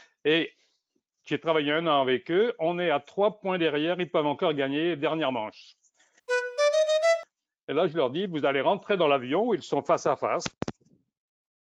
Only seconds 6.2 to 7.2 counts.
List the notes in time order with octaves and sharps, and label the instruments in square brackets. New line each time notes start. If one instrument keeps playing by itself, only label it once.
[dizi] B4
D5
D#5
D#5
E5